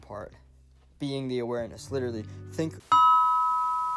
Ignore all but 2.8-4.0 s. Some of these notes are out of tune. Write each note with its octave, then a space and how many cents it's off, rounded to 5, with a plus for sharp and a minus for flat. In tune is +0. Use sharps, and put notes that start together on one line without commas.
B5 +0 E6 -45